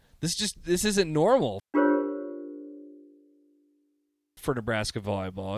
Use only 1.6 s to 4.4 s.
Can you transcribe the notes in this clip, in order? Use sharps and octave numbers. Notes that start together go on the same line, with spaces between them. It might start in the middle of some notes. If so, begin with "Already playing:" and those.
D4 F4 G4 A#4 C5 C#5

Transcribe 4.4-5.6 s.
for Nebraska volleyball.